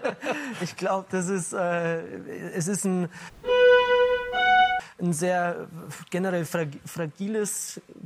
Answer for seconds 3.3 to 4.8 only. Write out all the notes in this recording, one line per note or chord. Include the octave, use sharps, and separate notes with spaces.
B4
F#5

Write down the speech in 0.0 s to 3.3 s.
ich glaube, das ist, äh, es ist ein,